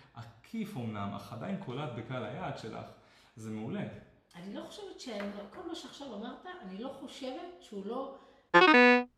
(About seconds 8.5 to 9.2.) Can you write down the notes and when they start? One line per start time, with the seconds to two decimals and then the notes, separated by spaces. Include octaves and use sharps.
8.54 F3
8.61 F#4
8.67 D#4
8.74 B3